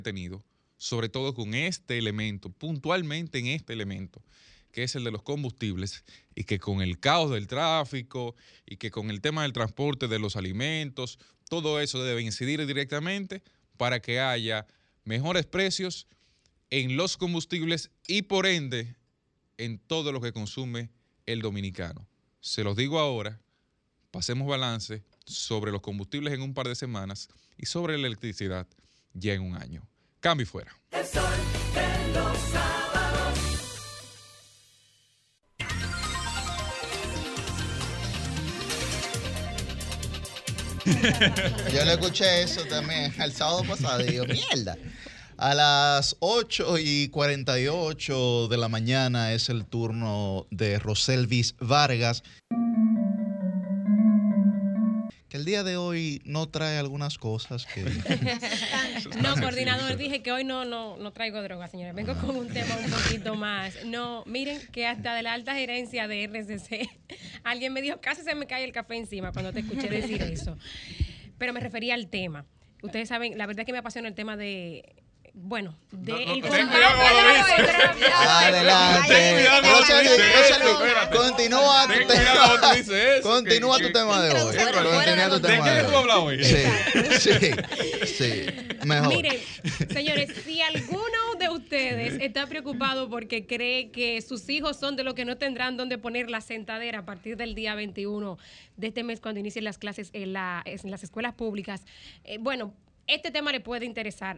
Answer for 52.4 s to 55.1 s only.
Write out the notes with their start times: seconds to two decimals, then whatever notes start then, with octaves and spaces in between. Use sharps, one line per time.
52.51 A#3
52.74 A3
52.96 G3
53.18 G3
53.40 F#3
53.63 G3
53.86 G#3
53.98 A3
54.08 G#3
54.31 G3
54.54 G3
54.75 A3